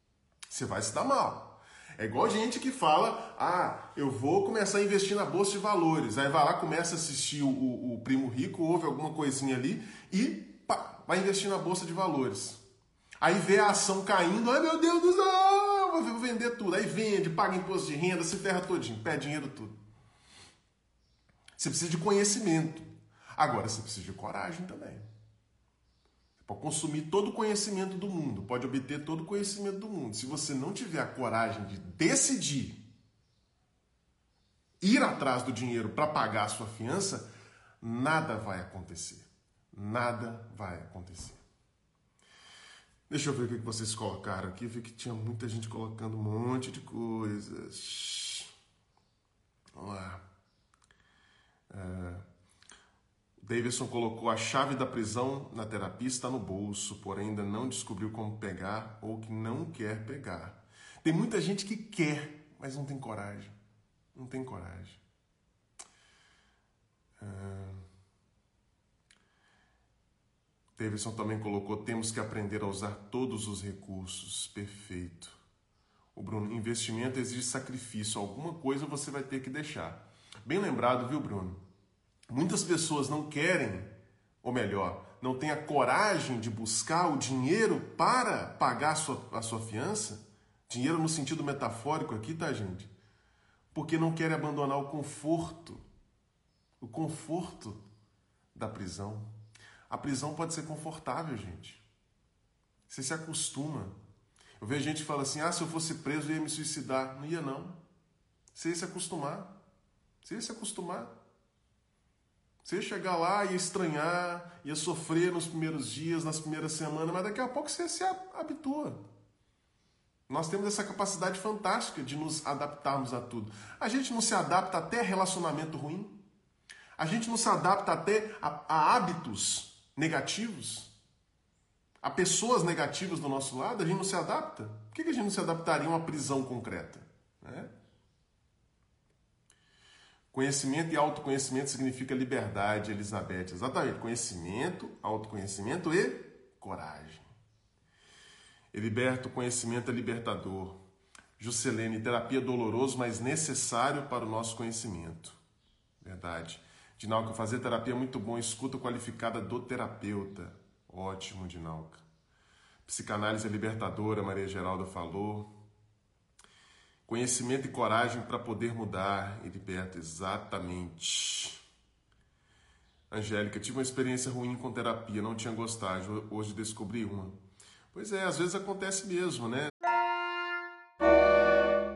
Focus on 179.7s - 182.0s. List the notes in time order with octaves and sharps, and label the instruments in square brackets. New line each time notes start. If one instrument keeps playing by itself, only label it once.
[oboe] F4 [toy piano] F5 A#5
[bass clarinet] C#2 [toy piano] E4 E5 F#5 [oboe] F#4 [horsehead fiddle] D5